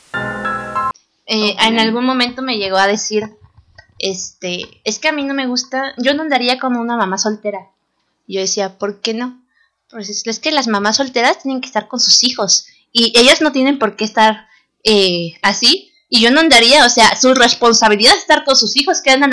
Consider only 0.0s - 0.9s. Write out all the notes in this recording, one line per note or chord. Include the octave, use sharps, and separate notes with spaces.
B1 B2 G#3 C4 F6 A6
E6 G#6
C6 E6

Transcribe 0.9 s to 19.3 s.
eh, en algún momento me llegó a decir, este, es que a mí no me gusta, yo no andaría como una mamá soltera yo decía, ¿por qué no? Pues es que las mamás solteras tienen que estar con sus hijos y ellas no tienen por qué estar eh, así. Y yo no andaría, o sea, su responsabilidad es estar con sus hijos que andan